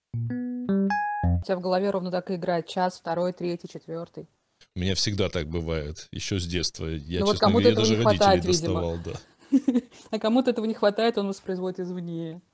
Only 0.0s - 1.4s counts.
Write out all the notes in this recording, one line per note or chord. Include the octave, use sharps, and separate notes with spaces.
A#2
B3
G3
G#5
F2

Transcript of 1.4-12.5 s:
тебя в голове ровно так и играет, час, второй, третий, четвертый? У меня всегда так бывает, еще с детства. Я, ну, вот честно говоря, даже родителей хватает, доставал, видимо. да. А кому-то этого не хватает, он воспроизводит извне.